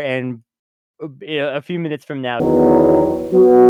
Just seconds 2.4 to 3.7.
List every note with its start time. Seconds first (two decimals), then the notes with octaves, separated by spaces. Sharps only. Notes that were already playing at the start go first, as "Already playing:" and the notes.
Already playing: E2 D#3 F#3 B3
3.32 F#3 B3 F#4 B4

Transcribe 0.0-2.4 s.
and uh, a few minutes from now